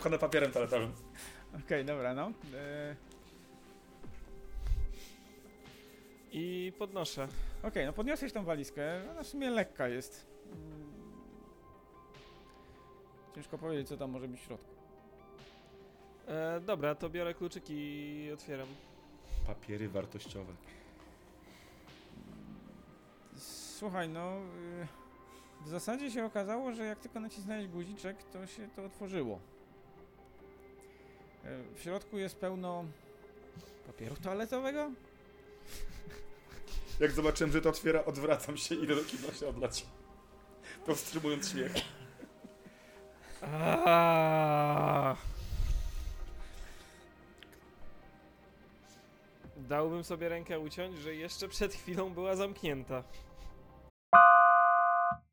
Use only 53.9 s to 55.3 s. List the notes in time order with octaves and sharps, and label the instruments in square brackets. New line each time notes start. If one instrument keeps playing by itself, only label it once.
[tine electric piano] F5 C6 D6 D#6 F#6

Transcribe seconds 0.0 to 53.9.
wypchane papierem toaletowym. Okej, dobra, no. E, I podnoszę. Okej, no podniosłeś tą walizkę. Ona w sumie lekka jest. Mm. Ciężko powiedzieć, co tam może być w środku. E, dobra, to biorę kluczyki i otwieram. Papiery wartościowe. Słuchaj, no. y, W zasadzie się okazało, że jak tylko nacisnąłeś guziczek, to się to otworzyło. E, W środku jest pełno papieru toaletowego. Jak zobaczyłem, że to otwiera, odwracam się i idę do kibla się odlać. Powstrzymując śmiech. Aaaa! Dałbym sobie rękę uciąć, że jeszcze przed chwilą była zamknięta.